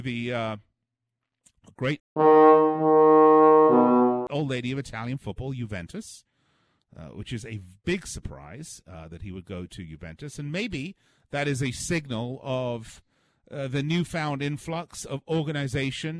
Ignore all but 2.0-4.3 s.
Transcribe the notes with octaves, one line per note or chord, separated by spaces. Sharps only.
D#3
D#3
B2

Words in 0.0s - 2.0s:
the uh, great